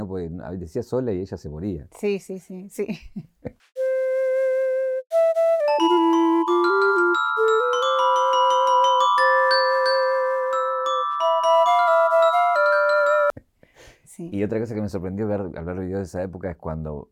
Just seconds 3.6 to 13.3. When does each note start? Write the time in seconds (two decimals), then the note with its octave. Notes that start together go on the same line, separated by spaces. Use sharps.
3.77 C5
5.12 E5
5.35 E5
5.57 E5
5.60 D5
5.68 A5
5.80 E4 B5
5.89 F4
5.97 E4
6.13 C6
6.47 F4 D6
6.64 F6
6.70 G4
6.82 F6
6.92 G4
6.97 F4 F6
7.15 E6
7.37 A4
7.48 E6
7.60 B4
7.73 C6
7.82 C5 D6
7.99 B5
8.16 C6
8.33 B5
8.50 C6
8.67 B5
8.84 C6
9.00 D6
9.18 C5 A6
9.51 G6
9.86 G6
10.53 E6
10.86 D6
11.20 E5 B5
11.43 E5 B5
11.66 F5 D6
11.79 F6
11.87 E5 E6
12.11 E5
12.22 E6
12.33 F5
12.56 D5 F6
12.66 F6
12.72 G6
12.89 F6
13.06 E6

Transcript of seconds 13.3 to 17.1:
Sí. Y otra cosa que me sorprendió ver, al ver videos de esa época es cuando